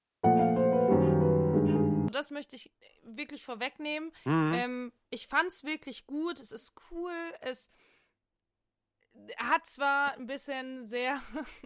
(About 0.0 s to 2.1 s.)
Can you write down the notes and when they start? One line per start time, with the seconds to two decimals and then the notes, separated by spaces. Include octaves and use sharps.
0.23 A#2 F3 A3 F#5
0.39 F5
0.56 C5
0.72 B4
0.88 F#2 D#3 G3 C5
1.20 B4
1.53 G2 D#3 G#3
1.75 G#4